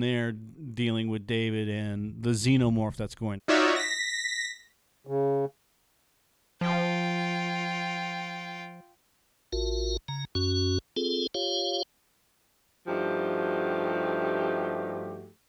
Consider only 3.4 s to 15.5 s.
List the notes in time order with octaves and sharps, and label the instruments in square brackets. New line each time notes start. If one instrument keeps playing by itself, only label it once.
[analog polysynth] D#4 F4 F#4 C#5 D5 E5
A#6 B6
[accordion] C#3
[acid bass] F3 [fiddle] F4 G5
[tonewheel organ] A1 F4 F#4 A#4
C#3 A#5
F#2 C#4 F#4
C4 F4 G#4 A4
F4 G4 C#5 F5
[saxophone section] G2 F3 A3 D#4 F#4 G4